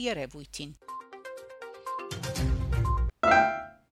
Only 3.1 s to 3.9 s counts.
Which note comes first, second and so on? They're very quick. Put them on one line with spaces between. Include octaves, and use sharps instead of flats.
E5 F5 G5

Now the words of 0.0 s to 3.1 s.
երևույթին։